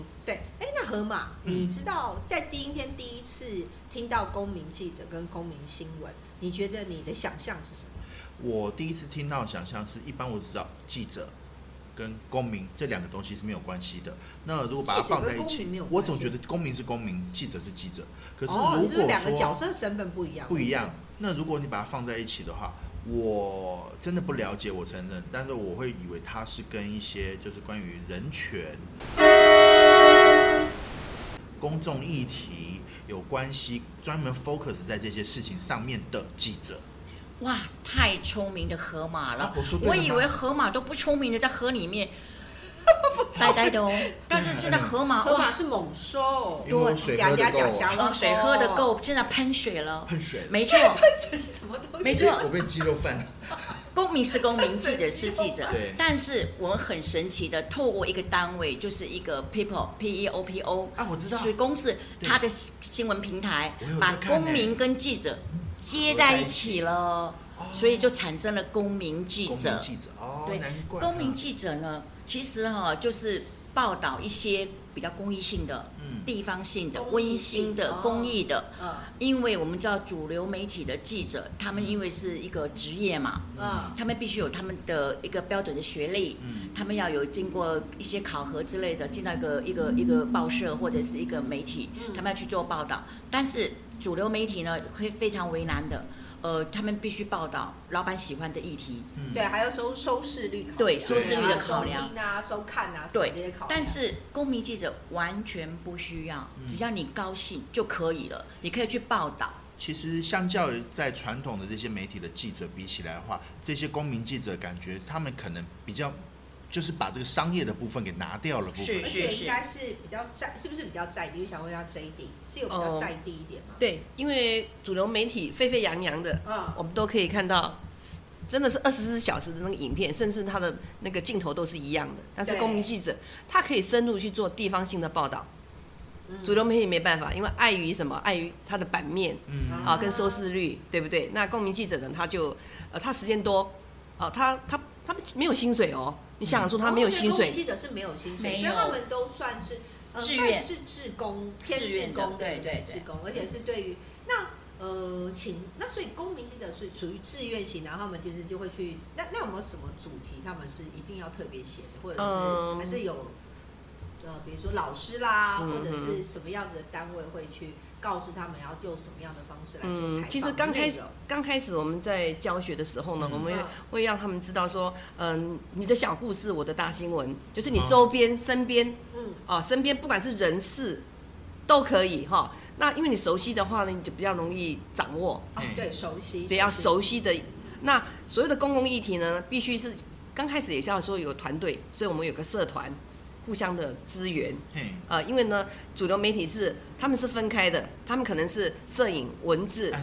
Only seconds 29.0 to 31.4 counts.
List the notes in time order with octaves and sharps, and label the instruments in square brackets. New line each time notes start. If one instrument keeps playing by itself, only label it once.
[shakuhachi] D#4 [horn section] F#4 G#4 E5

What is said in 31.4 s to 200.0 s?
公众议题有关系，专门 focus 在这些事情上面的记者。哇，太聪明的河马了！我以为河马都不聪明的，在河里面。呆呆的哦，但是现在河马河马是猛兽，对，水喝的够，水喝的够，现在喷水了，喷水，没错，喷水是什么东西？没错，我变鸡肉饭。公民是公民，记者是记者， 对。但是我们很神奇的，透过一个单位，就是一个 people P E O P O 啊，我知道，水公司它的新闻平台，把公民跟记者 接在一起了。所以就产生了公民记者，记者哦，对，公民记者呢，其实哈就是报道一些比较公益性的、地方性的、温馨的、公益的。嗯，因为我们知道主流媒体的记者，他们因为是一个职业嘛，嗯，他们必须有他们的一个标准的学历，嗯，他们要有经过一些考核之类的，进到一个一个一个报社或者是一个媒体，他们要去做报道。但是主流媒体呢，会非常为难的。呃，他们必须报道老板喜欢的议题，对，还要收收视率，对，收视率的考量啊，收看啊，对这些考量。但是公民记者完全不需要，只要你高兴就可以了，你可以去报道。其实，相较于在传统的这些媒体的记者比起来的话，这些公民记者感觉他们可能比较。就是把这个商业的部分给拿掉了，部分，而且应该是比较在，是不是比较在地？想问一下 J D，是有比较在地一点吗？对，因为主流媒体沸沸扬扬的，嗯，我们都可以看到，真的是二十四小时的那个影片，甚至他的那个镜头都是一样的。但是公民记者他可以深入去做地方性的报道，主流媒体没办法，因为碍于什么？碍于它的版面，嗯啊，跟收视率，对不对？那公民记者呢，他就呃，他时间多，哦，他他他们没有薪水哦。你想说他没有薪水？记者是没有薪水，所以他们都算是志愿，是志工偏志工，对对志工，而且是对于那呃，请那所以公民记者是属于志愿型，然后他们其实就会去。那那有没有什么主题他们是一定要特别写的，或者是还是有呃，比如说老师啦，或者是什么样子的单位会去告知他们要用什么样的方式来做采访？其实刚开始刚开始我们在教学的时候呢，我们会让他们知道说，嗯，你的小故事，我的大新闻，就是你周边身边，嗯啊，身边不管是人事都可以哈。那因为你熟悉的话呢，你就比较容易掌握。对，熟悉。对，要熟悉的。那所有的公共议题呢，必须是刚开始也是要说有团队，所以我们有个社团，互相的资源。呃，因为呢，主流媒体是他们是分开的，他们可能是摄影、文字。